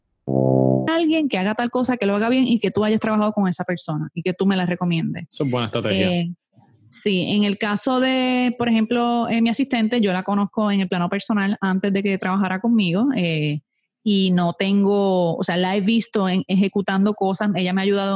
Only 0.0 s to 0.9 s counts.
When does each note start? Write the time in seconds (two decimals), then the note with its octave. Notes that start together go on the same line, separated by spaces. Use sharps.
0.27 C2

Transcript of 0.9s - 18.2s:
a alguien que haga tal cosa, que lo haga bien y que tú hayas trabajado con esa persona y que tú me la recomiendes. Eso es buena estrategia. Eh, sí, en el caso de, por ejemplo, mi asistente, yo la conozco en el plano personal antes de que trabajara conmigo. Eh, y no tengo, o sea, la he visto en, ejecutando cosas, ella me ha ayudado